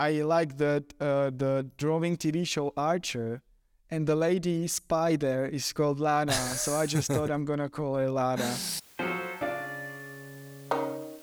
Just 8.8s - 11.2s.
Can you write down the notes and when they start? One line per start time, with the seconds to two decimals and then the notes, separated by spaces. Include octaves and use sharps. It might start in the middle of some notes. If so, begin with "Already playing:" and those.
8.99 F3 F#3 A4 C5
9.41 C#3 D4 F4 D5
10.71 D#3 C#4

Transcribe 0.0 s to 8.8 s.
I like the uh, the drawing TV show Archer, and the lady spy there is called Lana. so I just thought I'm gonna call her Lana,